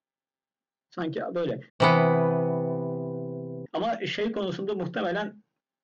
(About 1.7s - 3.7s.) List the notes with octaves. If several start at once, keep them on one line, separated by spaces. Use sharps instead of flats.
C3 E3 B3